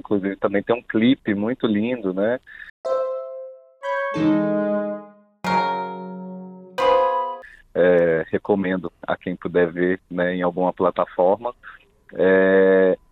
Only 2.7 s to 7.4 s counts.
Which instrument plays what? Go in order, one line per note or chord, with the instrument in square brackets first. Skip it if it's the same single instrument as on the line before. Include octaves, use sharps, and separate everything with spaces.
[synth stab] C5 E5
[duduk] C#5 [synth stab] B5 G6
[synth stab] E3 D#4 A4 [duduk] G#3
[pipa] C#3 A#4 [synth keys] F#3
[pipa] B3 F4 G#4 [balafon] C5 [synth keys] B5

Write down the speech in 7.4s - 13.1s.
É, recomendo a quem puder ver né, em alguma plataforma. É,